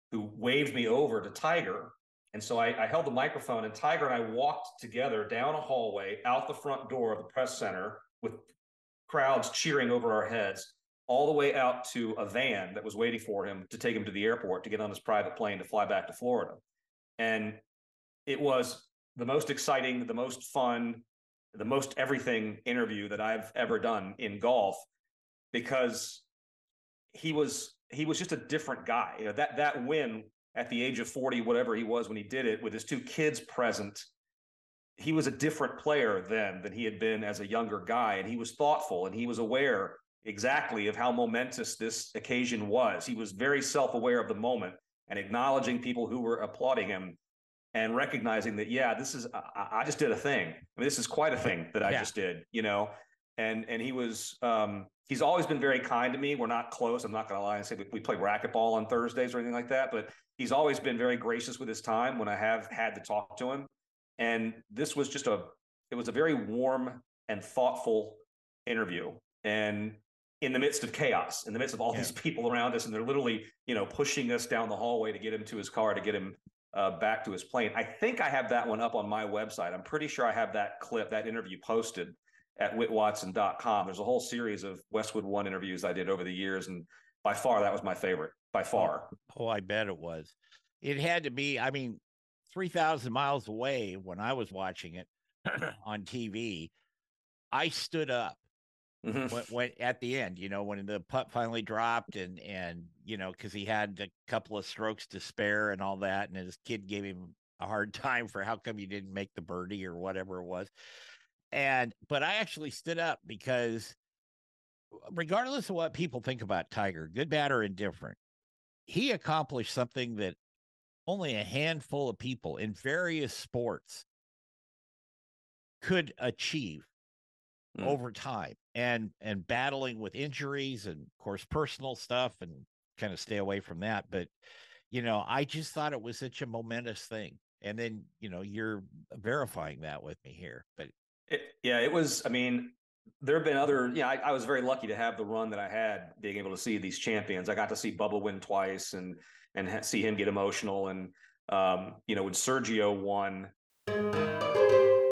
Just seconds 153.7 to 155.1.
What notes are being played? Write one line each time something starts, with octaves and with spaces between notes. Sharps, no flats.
G#3
D#3 E4
D5
G#4 B4 C5
G4 C5